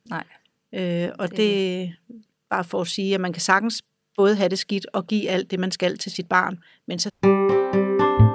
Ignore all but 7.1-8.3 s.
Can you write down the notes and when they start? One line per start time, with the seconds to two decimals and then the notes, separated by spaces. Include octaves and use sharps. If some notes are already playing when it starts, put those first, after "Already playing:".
7.23 G3
7.49 C4 G4
7.73 G3
7.99 D4 C5
8.19 A2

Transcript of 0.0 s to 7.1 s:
Nej. Øh, og Det det, bare for at sige, at man kan sagtens både have det skidt og give alt det, man skal til sit barn, men så